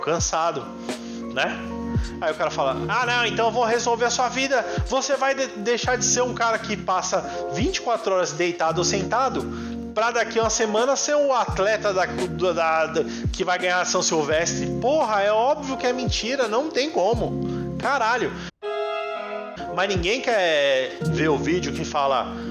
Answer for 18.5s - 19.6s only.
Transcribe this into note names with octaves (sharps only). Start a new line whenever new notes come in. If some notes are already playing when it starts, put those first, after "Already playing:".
G#4 E5 F5
G#3 B3